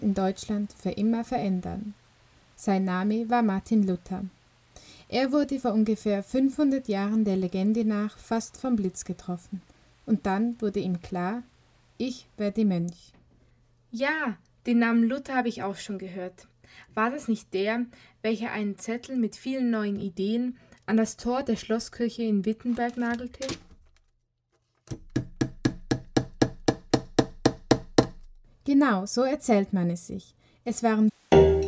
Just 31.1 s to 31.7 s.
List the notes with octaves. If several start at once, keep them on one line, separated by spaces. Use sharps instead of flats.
D#2